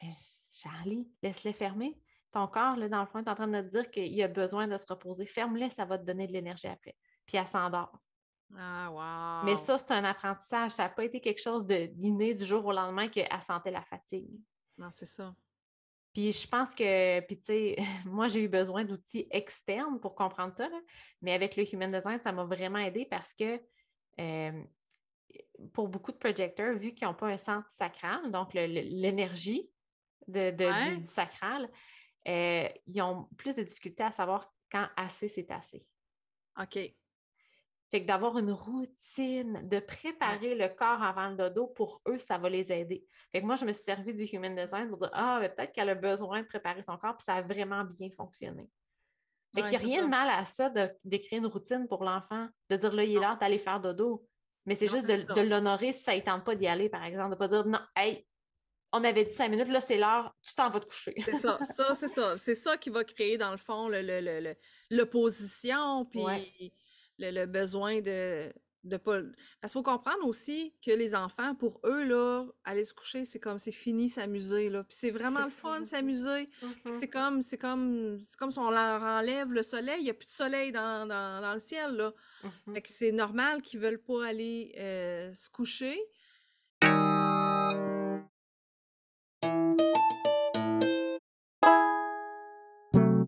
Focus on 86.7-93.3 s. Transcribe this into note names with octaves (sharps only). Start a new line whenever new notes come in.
D#3 G3 F#4 G4 C#5 G#5 D#6 E6
E3
D#5
A5
A5
D5
A2
C5
E4 G#4
C3 F#3 A3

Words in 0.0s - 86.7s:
Mais Charlie, laisse-les fermer. Ton corps, là, dans le fond, est en train de te dire qu'il a besoin de se reposer. Ferme-les, ça va te donner de l'énergie après. Puis elle s'endort. Ah, Mais ça, c'est un apprentissage. Ça n'a pas été quelque chose de d'inné du jour au lendemain qu'elle sentait la fatigue. Non, c'est ça. Puis je pense que, puis tu sais, moi, j'ai eu besoin d'outils externes pour comprendre ça, mais avec le Human Design, ça m'a vraiment aidé parce que euh, pour beaucoup de projecteurs, vu qu'ils n'ont pas un centre sacral, donc l'énergie de, du, sacral, euh, ils ont plus de difficultés à savoir quand assez c'est assez. OK. Fait que d'avoir une routine, de préparer le corps avant le dodo, pour eux, ça va les aider. Fait que moi, je me suis servi du Human Design pour dire Ah, peut-être qu'elle a besoin de préparer son corps, puis ça a vraiment bien fonctionné. Fait qu'il n'y a rien de mal à ça d'écrire une routine pour l'enfant, de dire là, il est l'heure d'aller faire dodo. Mais c'est juste de, l'honorer si ça ne tente pas d'y aller, par exemple, de ne pas dire non, hey, on avait dit cinq minutes, là, c'est l'heure, tu t'en vas te coucher. c'est ça, ça, c'est ça. C'est ça qui va créer, dans le fond, l'opposition, puis le, besoin de, de pas. Parce qu'il faut comprendre aussi que les enfants, pour eux, là, aller se coucher, c'est comme c'est fini s'amuser. Là. Puis c'est vraiment le fun s'amuser. Mm-hmm. C'est comme c'est comme c'est comme si on leur enlève le soleil, il n'y a plus de soleil dans, le ciel. Là. Mm-hmm. Fait que c'est normal qu'ils ne veulent pas aller euh, se coucher.